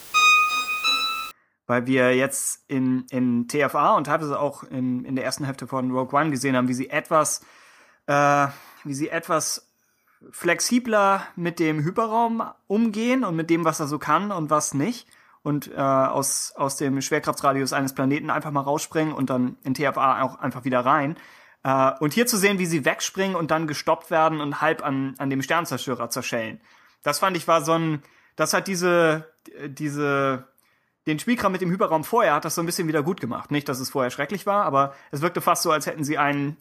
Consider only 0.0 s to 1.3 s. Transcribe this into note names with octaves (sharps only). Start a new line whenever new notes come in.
D#6
D#6
E6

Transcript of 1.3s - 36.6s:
Weil wir jetzt in, in TFA und teilweise auch in, in der ersten Hälfte von Rogue One gesehen haben, wie sie etwas, äh, wie sie etwas flexibler mit dem Hyperraum umgehen und mit dem, was er so kann und was nicht. Und äh, aus, aus dem Schwerkraftsradius eines Planeten einfach mal rausspringen und dann in TFA auch einfach wieder rein. Äh, und hier zu sehen, wie sie wegspringen und dann gestoppt werden und halb an, an dem Sternzerstörer zerschellen. Das fand ich war so ein, das hat diese, diese, den Spielkram mit dem Hyperraum vorher hat das so ein bisschen wieder gut gemacht. Nicht, dass es vorher schrecklich war, aber es wirkte fast so, als hätten sie einen